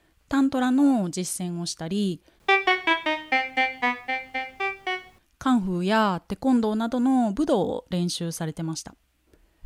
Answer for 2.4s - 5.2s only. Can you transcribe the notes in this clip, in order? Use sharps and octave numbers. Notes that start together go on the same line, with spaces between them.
G4
F#4
E4
D#4
C4
C4
B3
C4
C4
G4
F#4